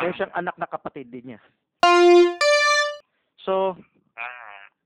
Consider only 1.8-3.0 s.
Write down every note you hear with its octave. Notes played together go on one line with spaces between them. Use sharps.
F4
D5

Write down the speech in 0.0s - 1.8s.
meron siyang anak na kapatid din niya.